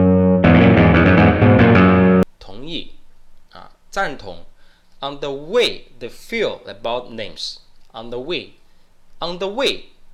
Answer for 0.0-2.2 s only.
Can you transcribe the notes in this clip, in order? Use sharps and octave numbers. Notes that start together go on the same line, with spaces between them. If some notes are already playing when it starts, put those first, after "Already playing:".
Already playing: F#2
E2 G#2
G#2
F#2 A#2
E2 G#2
E2
F#2
E2 G#2
G#2 B2
F#2 A#2
F#2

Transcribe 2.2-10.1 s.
同意啊，赞同 on the way they feel about names on the way on the way